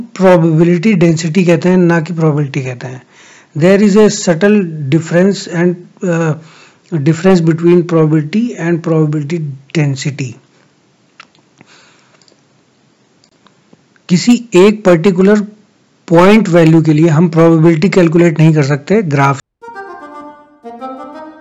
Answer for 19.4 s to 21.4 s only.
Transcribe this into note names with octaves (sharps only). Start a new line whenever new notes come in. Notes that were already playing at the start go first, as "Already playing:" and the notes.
A#4
G4
F4
D4
D4
A#3
C4
D4
D#4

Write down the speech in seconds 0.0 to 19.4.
प्रोबेबिलिटी डेंसिटी कहते हैं, ना कि प्रोबेबिलिटी कहते हैं। There is a subtle difference and difference between probability and probability density किसी एक पर्टिकुलर पॉइंट वैल्यू के लिए हम प्रोबेबिलिटी कैलकुलेट नहीं कर सकते ग्राफ